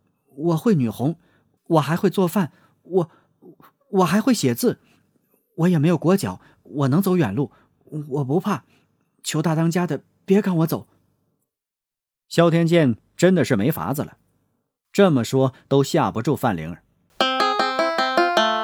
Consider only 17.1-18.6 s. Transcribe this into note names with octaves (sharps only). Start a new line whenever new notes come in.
C4
G#4
C4
E4
C4
F4
A3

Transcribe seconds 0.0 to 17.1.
我会女红，我还会做饭，我我还会写字，我也没有裹脚，我能走远路。’”我不怕，求大当家的别赶我走。萧天剑真的是没法子了，这么说都吓不住范灵儿。